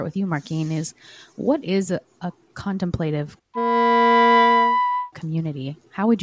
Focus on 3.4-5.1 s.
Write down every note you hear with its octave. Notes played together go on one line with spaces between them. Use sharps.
A#3 B5